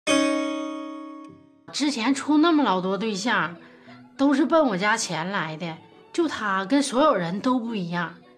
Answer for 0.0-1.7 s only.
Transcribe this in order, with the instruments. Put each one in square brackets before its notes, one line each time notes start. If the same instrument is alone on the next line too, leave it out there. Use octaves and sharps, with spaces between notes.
[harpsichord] C#4 D#4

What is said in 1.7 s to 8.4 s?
之前处那么老多对象，都是奔我家钱来的，就他跟所有人都不一样，